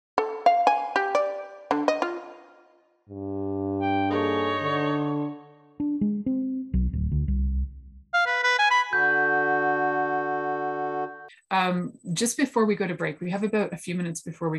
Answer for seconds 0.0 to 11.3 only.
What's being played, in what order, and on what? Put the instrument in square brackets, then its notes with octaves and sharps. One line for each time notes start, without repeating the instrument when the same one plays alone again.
[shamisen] A4
F5
G#5
G4
D5
D3
D#5
F4
[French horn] G2
[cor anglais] G5
[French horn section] A#3 G#4 A4 [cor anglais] D#4 [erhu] C#5
[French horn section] D3
[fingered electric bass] D4
G#3
C4
B1
D1
D2
C2
[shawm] F5
B4
B4
G#5
B5
[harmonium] D3 F#4 A4 [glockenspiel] G6